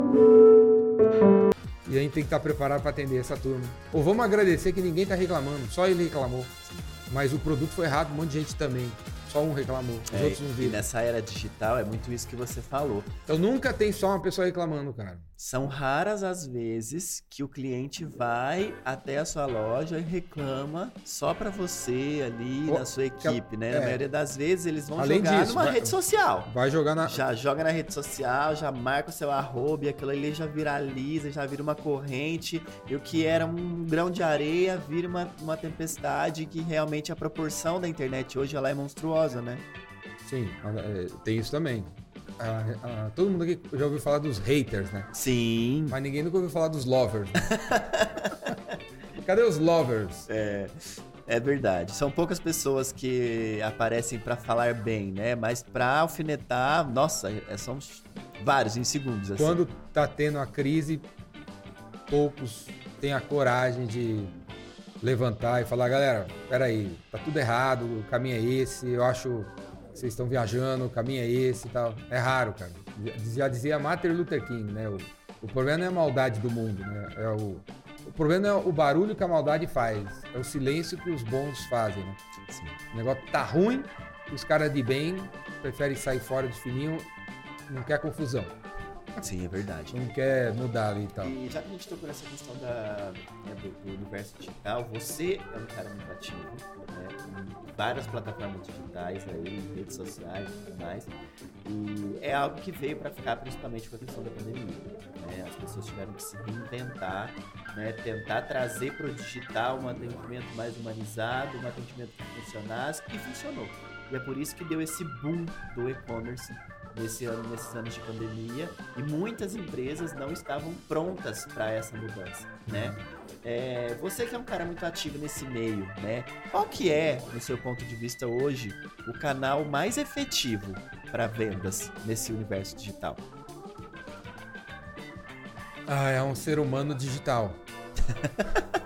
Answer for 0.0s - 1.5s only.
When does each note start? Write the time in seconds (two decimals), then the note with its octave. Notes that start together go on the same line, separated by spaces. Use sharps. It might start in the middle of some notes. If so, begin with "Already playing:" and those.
Already playing: B3 C#4 D4
0.14 B3 A4
0.99 A3
1.21 G3